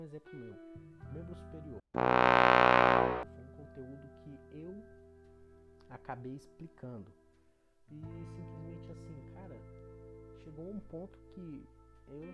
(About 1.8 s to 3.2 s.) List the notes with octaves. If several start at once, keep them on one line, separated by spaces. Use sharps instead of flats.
B1